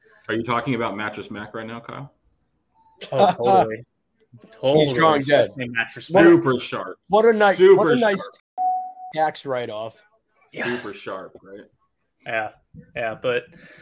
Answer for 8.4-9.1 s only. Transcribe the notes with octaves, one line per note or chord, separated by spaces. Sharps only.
F#5